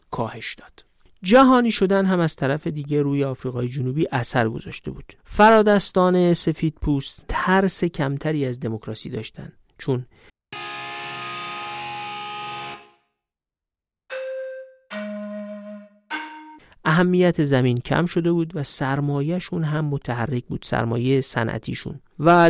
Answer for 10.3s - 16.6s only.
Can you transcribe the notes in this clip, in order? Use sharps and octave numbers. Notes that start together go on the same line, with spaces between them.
F4 G#4
C5
G#3
D#4